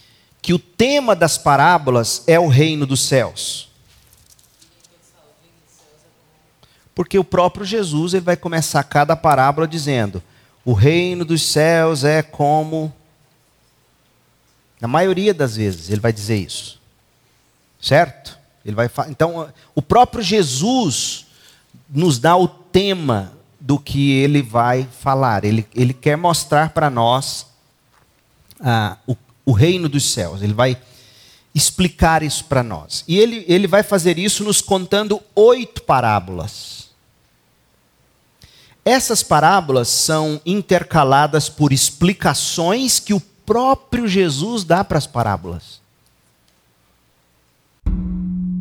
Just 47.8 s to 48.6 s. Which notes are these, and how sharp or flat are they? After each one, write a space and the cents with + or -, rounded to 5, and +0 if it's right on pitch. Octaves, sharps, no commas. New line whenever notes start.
F#3 -40 D#4 +0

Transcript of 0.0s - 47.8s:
que o tema das parábolas é o reino dos céus? Porque o próprio Jesus ele vai começar cada parábola dizendo: o reino dos céus é como. Na maioria das vezes ele vai dizer isso. Certo? Ele vai Então, o próprio Jesus nos dá o tema do que ele vai falar. Ele, ele quer mostrar para nós ah, o, o reino dos céus. Ele vai explicar isso para nós. E ele, ele vai fazer isso nos contando oito parábolas. Essas parábolas são intercaladas por explicações que o próprio Jesus dá para as parábolas.